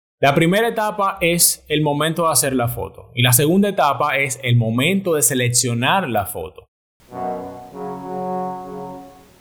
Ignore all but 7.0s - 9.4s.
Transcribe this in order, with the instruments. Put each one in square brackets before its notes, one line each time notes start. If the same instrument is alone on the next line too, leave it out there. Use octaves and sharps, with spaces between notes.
[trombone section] F#2 B2
C#3 F#3
C#3 F#3
C#3 F#3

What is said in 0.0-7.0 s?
La primera etapa es el momento de hacer la foto y la segunda etapa es el momento de seleccionar la foto.